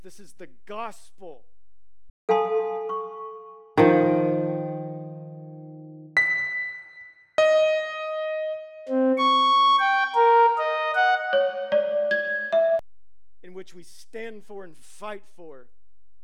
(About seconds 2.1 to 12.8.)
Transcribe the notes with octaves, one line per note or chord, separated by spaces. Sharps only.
A4 F5 G#5 A5 C6 D#6
C#6
D#3 F3
B6
D#5
C4
C#6
G5
A#4
D#5
F#5
C#5
D5
G#6
E5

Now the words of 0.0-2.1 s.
This is the gospel